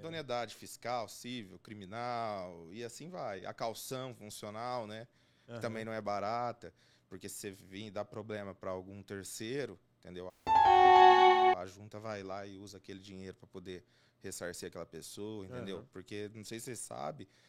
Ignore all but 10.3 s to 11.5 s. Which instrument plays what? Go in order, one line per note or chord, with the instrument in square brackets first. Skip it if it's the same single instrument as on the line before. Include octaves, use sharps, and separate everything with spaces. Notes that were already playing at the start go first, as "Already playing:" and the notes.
[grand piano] A5
G#5
[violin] F#4 [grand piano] G5
[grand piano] A5
G#5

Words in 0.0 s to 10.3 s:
idoneidade fiscal, civil, criminal e assim vai. A calção funcional, né? que Aham. também não é barata, porque se você vir dar problema para algum terceiro, entendeu?